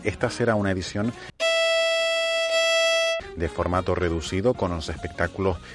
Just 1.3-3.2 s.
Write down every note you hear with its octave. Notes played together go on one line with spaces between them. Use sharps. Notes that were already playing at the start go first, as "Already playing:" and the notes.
E5
E5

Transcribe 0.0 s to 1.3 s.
Esta será una edición